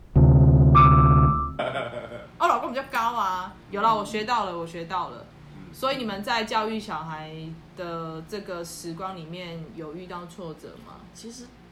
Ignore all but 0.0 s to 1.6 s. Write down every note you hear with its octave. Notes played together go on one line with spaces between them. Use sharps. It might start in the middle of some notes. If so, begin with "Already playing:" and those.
D2 C3
D6 E6